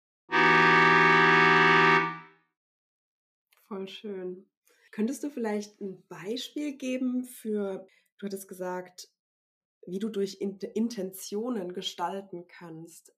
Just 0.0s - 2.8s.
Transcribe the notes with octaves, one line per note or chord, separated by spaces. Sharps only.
E3 B3 D#4 E4 F#4 G4